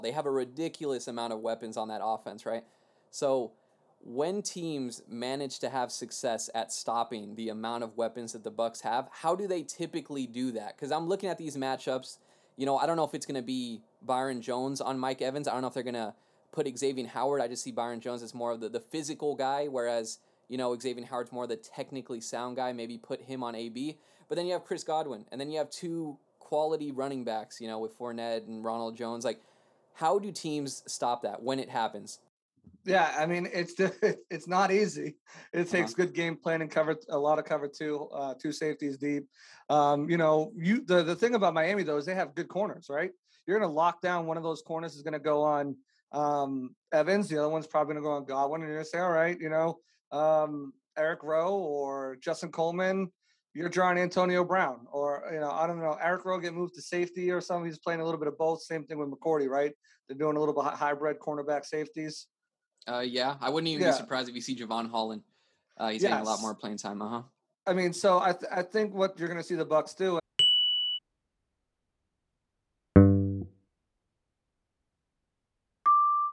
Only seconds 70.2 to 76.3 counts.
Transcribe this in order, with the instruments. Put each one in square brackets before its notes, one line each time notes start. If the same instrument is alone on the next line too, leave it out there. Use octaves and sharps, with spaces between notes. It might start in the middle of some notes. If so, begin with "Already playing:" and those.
[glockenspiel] F#7
[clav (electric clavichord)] G2
[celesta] D6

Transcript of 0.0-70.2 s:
They have a ridiculous amount of weapons on that offense, right? So when teams manage to have success at stopping the amount of weapons that the Bucks have, how do they typically do that? Because I'm looking at these matchups. You know, I don't know if it's going to be Byron Jones on Mike Evans. I don't know if they're going to put Xavier Howard. I just see Byron Jones as more of the, the physical guy, whereas you know Xavier Howard's more the technically sound guy. Maybe put him on AB. But then you have Chris Godwin, and then you have two quality running backs, you know, with Fournette and Ronald Jones. Like, how do teams stop that when it happens? Yeah, I mean it's it's not easy. It takes uh-huh. good game planning, and cover a lot of cover two, uh, two safeties deep. Um, you know, you the the thing about Miami though is they have good corners, right? You're going to lock down one of those corners is going to go on um, Evans. The other one's probably going to go on Godwin, and you're going to say, all right, you know, um, Eric Rowe or Justin Coleman you're drawing Antonio Brown, or you know, I don't know, Eric Rowe get moved to safety or something. He's playing a little bit of both. Same thing with McCourty, right? They're doing a little bit hybrid cornerback safeties. Uh, yeah, I wouldn't even yeah. be surprised if you see Jevon Holland. Uh, he's yes. getting a lot more playing time. Uh huh. I mean, so I th- I think what you're going to see the Bucks do,